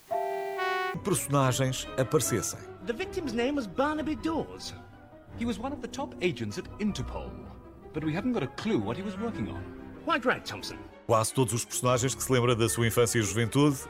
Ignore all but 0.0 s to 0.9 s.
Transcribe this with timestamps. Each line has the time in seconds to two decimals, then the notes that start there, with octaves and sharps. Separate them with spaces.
0.11 G4 E5 F5 A5
0.58 F#4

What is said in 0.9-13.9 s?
personagens aparecessem. The victim's name was Barnaby Dawes. He was one of the top agents at Interpol, but we haven't got a clue what he was working on. Thompson. Quase todos os personagens que se lembra da sua infância e juventude